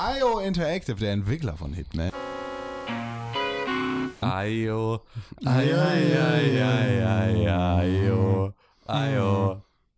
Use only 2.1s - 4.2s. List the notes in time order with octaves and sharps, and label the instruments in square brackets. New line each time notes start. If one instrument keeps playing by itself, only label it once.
[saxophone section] B2 C4 C#4
[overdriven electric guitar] A#2
[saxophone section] G#2 C#3 [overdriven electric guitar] B4 B5
[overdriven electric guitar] D3 C4 [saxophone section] F#4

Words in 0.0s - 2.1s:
IO Interactive, der Entwickler von Hitman.